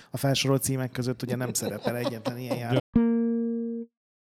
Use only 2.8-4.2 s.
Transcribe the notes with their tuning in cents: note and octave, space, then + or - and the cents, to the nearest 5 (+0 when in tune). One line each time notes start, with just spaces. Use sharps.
A#3 -10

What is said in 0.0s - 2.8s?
a felsorolt címek között ugye nem szerepel egyetlen ilyen játék.